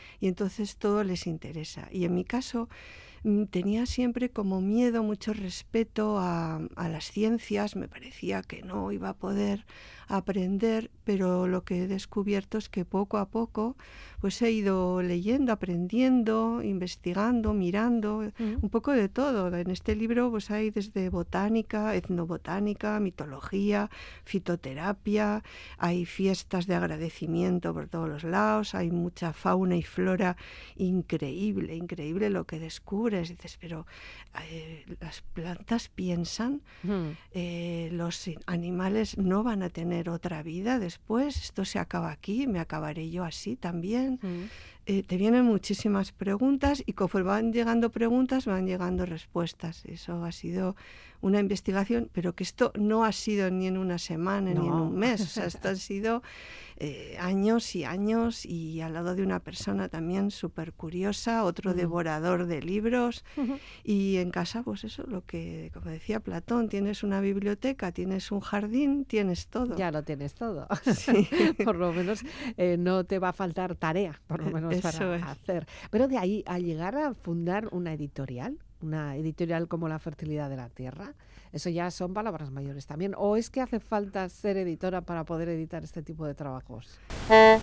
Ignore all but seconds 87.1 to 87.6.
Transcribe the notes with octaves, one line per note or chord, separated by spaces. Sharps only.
A3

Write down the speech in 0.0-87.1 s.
y entonces todo les interesa. Y en mi caso tenía siempre como miedo, mucho respeto a, a las ciencias, me parecía que no iba a poder aprender, pero lo que he descubierto es que poco a poco pues he ido leyendo, aprendiendo, investigando, mirando, Mm. un poco de todo. En este libro pues hay desde botánica, etnobotánica, mitología, fitoterapia, hay fiestas de agradecimiento por todos los lados, hay mucha fauna y flora increíble, increíble lo que Dices, pero eh, las plantas piensan, Mm. eh, los animales no van a tener otra vida después, esto se acaba aquí, me acabaré yo así también. Mm. Eh, te vienen muchísimas preguntas y conforme van llegando preguntas van llegando respuestas. Eso ha sido una investigación, pero que esto no ha sido ni en una semana ni en un mes. O sea, esto han sido eh, años y años y al lado de una persona también súper curiosa, otro devorador de libros. Y en casa, pues eso, lo que, como decía Platón, tienes una biblioteca, tienes un jardín, tienes todo. Ya lo tienes todo. Sí. por lo menos eh, no te va a faltar tarea, por lo menos eso para es. hacer. Pero de ahí a llegar a fundar una editorial, una editorial como La Fertilidad de la Tierra? Eso ya son palabras mayores también. ¿O es que hace falta ser editora para poder editar este tipo de trabajos?